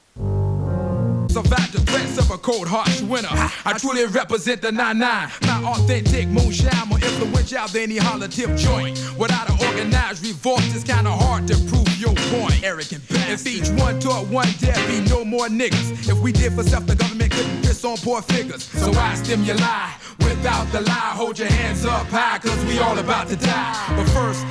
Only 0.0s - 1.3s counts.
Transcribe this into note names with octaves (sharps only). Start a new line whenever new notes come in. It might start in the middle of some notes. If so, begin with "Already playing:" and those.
G1
F#2 F3
A#2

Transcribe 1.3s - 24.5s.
survive the threats of a cold, harsh winter. I truly represent the 9-9. My authentic moonshine, more influential than any holler tip joint. Without an organized revolt, it's kinda hard to prove your point. Arrogant bastard. If each one taught one, there be no more niggas. If we did for self, the government couldn't piss on poor figures. So I stimuli without the lie. Hold your hands up high, cause we all about to die. But first,